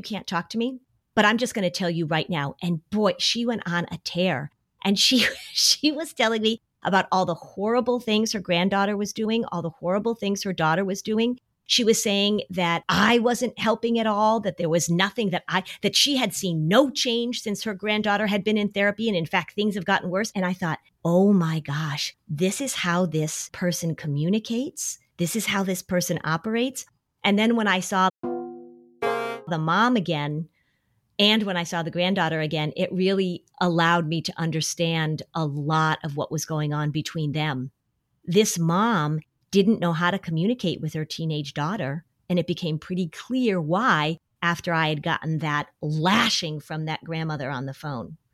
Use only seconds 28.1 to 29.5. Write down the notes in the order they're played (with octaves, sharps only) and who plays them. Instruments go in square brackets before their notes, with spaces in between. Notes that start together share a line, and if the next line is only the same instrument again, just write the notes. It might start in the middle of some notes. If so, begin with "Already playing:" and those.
[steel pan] B3 F4
[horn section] C3 A#3 [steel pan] G#4 C5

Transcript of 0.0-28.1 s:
can't talk to me, but I'm just going to tell you right now. And boy, she went on a tear and she, she was telling me about all the horrible things her granddaughter was doing, all the horrible things her daughter was doing. She was saying that I wasn't helping at all, that there was nothing that I, that she had seen no change since her granddaughter had been in therapy. And in fact, things have gotten worse. And I thought, oh my gosh, this is how this person communicates. This is how this person operates. And then when I saw